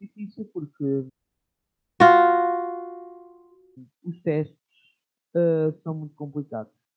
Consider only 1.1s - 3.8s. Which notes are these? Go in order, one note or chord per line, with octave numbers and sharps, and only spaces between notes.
F4 F#4